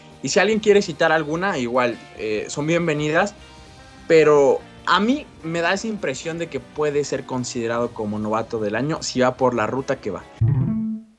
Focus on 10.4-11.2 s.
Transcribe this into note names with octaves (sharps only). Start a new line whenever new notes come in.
A2
C#3
C3
E3
A3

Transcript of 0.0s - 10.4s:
Y si alguien quiere citar alguna, igual eh, son bienvenidas. Pero a mí me da esa impresión de que puede ser considerado como novato del año si va por la ruta que va.